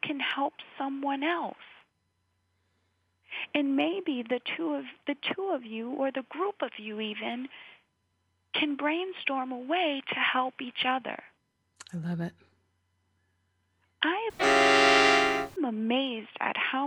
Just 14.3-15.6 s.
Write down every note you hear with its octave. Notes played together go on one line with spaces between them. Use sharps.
C#3 F#3 E4 F4 G4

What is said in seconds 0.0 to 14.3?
can help someone else. And maybe the two of the two of you or the group of you even can brainstorm a way to help each other. I love it. I